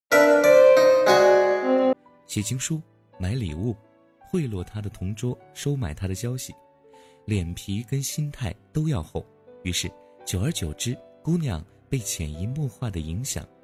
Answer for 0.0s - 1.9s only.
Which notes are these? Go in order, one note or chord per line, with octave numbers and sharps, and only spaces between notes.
D4 A#4 B4 E5
C5 D5
D#4
G#3 F#4 D5 G#5
C4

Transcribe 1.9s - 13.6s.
写情书、买礼物、贿赂他的同桌、收买他的消息，脸皮跟心态都要厚。于是久而久之，姑娘被潜移默化的影响，